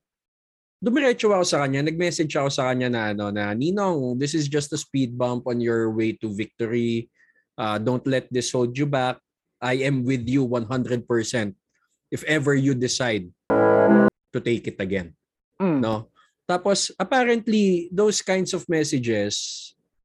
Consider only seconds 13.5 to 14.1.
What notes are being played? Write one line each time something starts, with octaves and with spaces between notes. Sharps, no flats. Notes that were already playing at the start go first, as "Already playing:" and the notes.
Already playing: A2 E3 G#3 C#4 E4
C3 E3 G#3